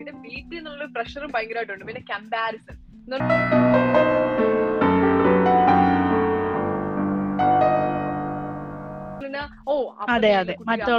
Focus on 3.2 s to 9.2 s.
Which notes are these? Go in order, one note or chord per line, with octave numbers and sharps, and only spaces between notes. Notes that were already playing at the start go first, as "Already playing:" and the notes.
Already playing: B1 D#5
E5
B2 D#5
C5
D#4 C5
A3
F#2 A4
G4
A4
F#3 B4
F#5
F#2 G5
A3
G1
G2
G1 F#5
D#5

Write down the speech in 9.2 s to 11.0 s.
ഓ അതെ, അതെ.